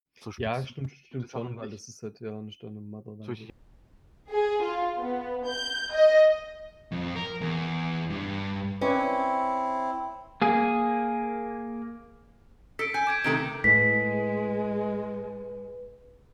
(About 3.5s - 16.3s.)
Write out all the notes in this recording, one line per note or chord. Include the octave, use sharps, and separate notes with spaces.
G#4
F4
B3
G6
D#5
F2
A#4
E2
G2
C4 C#4 E4 B4 D5
A#3 G#4
A4 B6 D7
G#5 G6
D6 G#6 D7
C3 D#3 A3 D7
A2 G#3 B4 B6